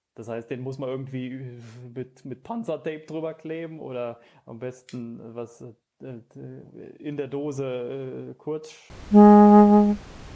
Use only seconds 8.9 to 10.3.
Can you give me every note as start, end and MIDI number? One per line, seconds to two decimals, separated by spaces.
9.12 9.90 56